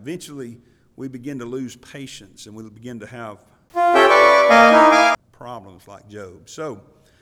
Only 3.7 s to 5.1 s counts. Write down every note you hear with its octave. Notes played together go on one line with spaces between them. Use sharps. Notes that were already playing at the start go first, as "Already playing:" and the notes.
F4
C#4 G4 A4 E5 G5
B4 D5 C#6 D6
A#3 D#5 F5 G#5
D#4 E4
F5 G#5 D6